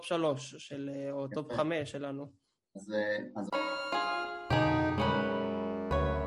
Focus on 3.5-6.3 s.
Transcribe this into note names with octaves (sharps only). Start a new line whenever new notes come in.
D#4 C#5 B5 F6
F4 G#4
F2 B2 D3 D#4 G4 G#4
F#2 G3 G#3 C#4 B4
D2 B4 C#5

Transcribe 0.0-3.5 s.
שלוש, של, אה, או top חמש שלנו? אז, אה, אז